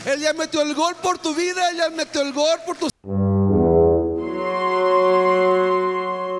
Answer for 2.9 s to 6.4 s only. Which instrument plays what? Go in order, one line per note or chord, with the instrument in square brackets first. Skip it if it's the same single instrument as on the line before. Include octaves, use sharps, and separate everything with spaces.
[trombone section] G2
E2
[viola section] F#3 C6